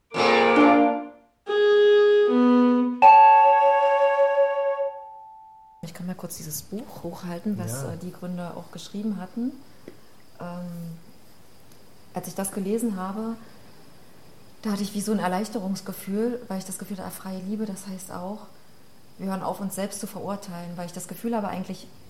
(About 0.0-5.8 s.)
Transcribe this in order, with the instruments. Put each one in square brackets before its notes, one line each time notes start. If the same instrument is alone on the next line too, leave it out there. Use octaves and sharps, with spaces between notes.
[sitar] F2 A#2 G#3 [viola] A#3 D6
[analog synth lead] D4 [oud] F4 F5
[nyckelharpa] G#4
B3
[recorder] C#5 [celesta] G5 A5 E7